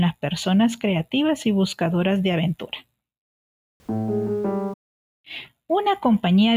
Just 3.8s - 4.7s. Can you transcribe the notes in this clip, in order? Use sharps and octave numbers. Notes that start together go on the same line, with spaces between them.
A2
G#3
G#3
G3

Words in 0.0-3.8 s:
las personas creativas y buscadoras de aventura.